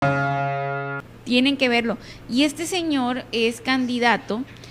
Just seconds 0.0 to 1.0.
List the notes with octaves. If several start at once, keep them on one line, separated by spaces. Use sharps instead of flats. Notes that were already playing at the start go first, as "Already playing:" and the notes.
C#3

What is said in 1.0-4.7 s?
Tienen que verlo. Y este señor es candidato